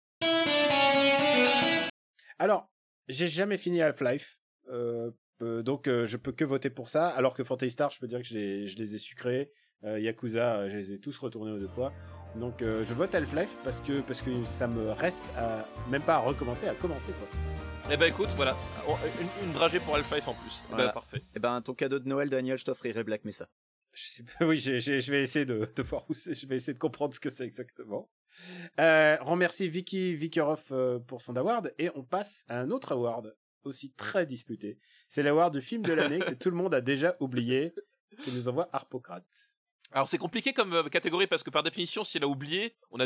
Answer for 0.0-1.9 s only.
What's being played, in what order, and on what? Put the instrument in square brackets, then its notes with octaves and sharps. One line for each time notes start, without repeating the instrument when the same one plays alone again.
[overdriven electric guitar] E4
D4
C#4
C#4
D4
B3
C#4
E4